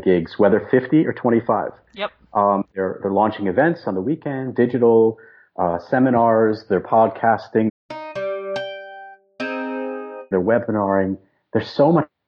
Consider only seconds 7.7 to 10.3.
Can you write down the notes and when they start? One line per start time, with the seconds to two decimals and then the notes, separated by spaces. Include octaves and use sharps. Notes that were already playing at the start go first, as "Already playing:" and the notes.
7.90 D#4
8.15 G3
8.56 G5
9.40 C4 D#4 G#4